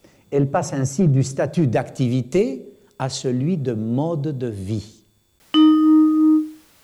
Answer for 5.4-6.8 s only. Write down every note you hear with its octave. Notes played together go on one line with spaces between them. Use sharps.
D#4